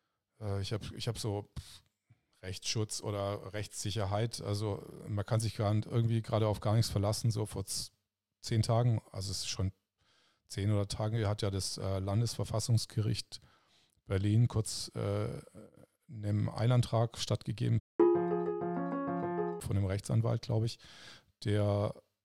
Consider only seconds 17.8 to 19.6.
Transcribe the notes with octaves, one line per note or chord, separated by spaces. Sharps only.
F4 G#4
F3
G#4
G#4
F3
C#4
C#4
F3
F3
G#4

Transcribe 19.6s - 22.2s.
von einem Rechtsanwalt, glaube ich, der